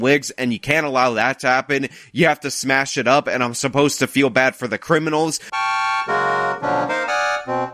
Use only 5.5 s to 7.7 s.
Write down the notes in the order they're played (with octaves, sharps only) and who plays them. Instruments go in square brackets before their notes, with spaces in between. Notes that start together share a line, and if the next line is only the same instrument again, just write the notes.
[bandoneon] G5 A5 C#6 F6
C#3 F#3 G#3 A#3 F#4 A#4
B2 D3 F3 F#3 C#4 D4
A#3 D#4 A#4 C5 F5
D5 F#5 G#5 D#6 F6
B2 C4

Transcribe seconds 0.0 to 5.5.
wigs and you can't allow that to happen. You have to smash it up and I'm supposed to feel bad for the criminals